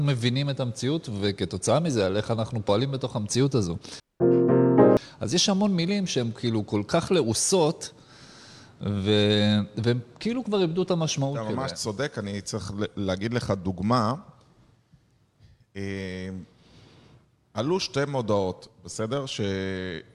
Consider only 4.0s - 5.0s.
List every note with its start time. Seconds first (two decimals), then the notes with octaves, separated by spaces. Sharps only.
4.20 C3 F3 A#3 F4
4.48 C3 F3 A#3 F4
4.78 A#2 G3 C4 D#4 G#4